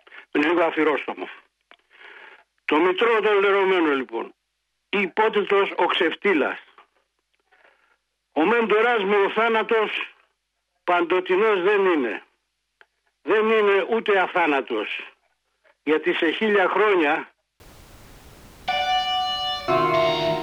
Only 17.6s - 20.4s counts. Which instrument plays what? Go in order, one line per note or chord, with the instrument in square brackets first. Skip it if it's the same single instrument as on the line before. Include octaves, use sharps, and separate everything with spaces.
[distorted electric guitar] D5 [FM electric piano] F#5
[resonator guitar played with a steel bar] D#3 F4 F#4 [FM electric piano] E5
[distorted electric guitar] D2 A#5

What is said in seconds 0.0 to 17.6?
είναι λίγο αφιρόστομο. Το μητρό το λερωμένο λοιπόν. Υπότιτλος ο ξεφτύλας. Ο μέντοράς μου ο θάνατος παντοτινός δεν είναι. Δεν είναι ούτε αθάνατος. Γιατί σε χίλια χρόνια